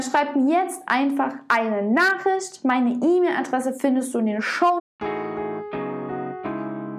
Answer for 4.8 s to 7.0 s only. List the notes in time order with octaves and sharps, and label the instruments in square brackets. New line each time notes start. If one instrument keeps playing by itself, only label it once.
[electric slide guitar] A2 E3 A3 D#4 F#4 [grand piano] G#4
[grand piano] G#4
[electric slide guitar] F#2 C#3 F#3 B3 D#4 [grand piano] G#4
[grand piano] F#4
[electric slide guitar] C#3 G#3 D#4 [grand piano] E4